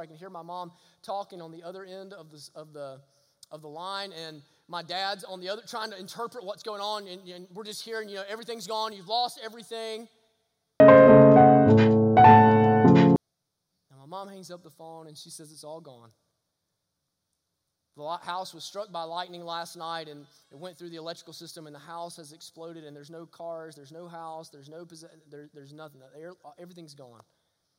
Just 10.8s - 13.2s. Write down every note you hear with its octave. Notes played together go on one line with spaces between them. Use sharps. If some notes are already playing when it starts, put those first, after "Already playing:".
Already playing: C#3 A3 D#5
C5
C#3 A3 D#5
F#5
A2 A3
F#5
A2 A3 A5
C#3 F3 A3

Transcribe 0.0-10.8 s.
I can hear my mom talking on the other end of, the of, the, of the line, and my dad's on the other, trying to interpret what's going on. And, and we're just hearing, you know, everything's gone. You've lost everything.